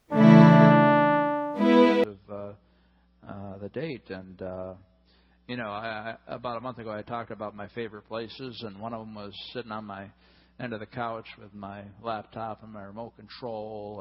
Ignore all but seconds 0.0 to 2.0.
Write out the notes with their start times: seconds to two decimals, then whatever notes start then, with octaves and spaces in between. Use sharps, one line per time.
0.12 C#3 E3 A3 D4 E4
1.57 G#3 B3 E4 B4